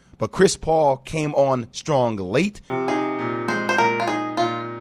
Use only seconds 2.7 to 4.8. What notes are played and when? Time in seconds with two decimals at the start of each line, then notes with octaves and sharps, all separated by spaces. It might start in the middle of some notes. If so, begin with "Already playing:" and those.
Already playing: C3 F3
2.88 D#4 G#4
3.19 A#2
3.48 G#3 C5
3.69 C5
3.78 A#2 A#4
4.00 F4
4.08 D#4 G#4
4.37 A#2 F4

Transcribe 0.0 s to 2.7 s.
But Chris Paul came on strong late.